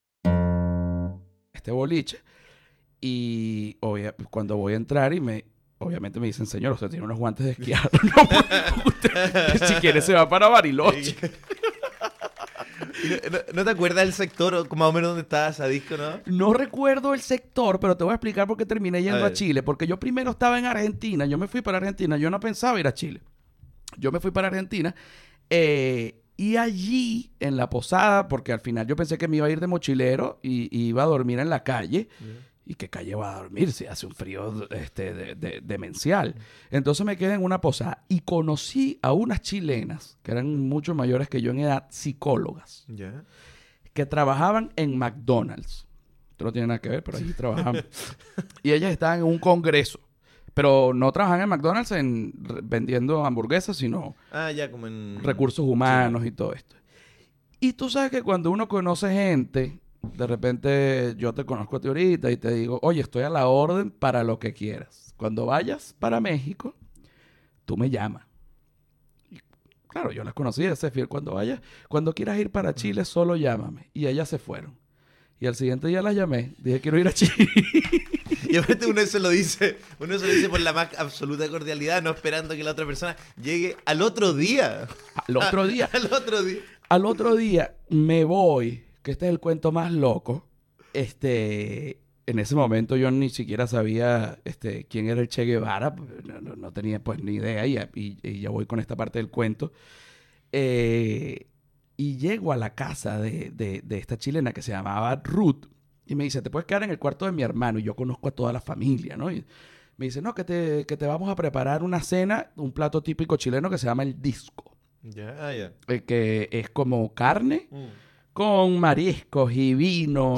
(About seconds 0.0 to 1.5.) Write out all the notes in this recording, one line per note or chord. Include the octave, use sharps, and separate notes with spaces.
F2